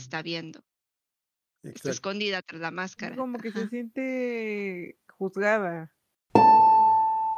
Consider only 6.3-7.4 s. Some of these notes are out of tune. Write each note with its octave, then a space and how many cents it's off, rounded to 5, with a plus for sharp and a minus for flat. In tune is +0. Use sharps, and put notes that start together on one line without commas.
A5 +5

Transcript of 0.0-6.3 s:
está viendo. Está escondida tras la máscara. como que se siente juzgada.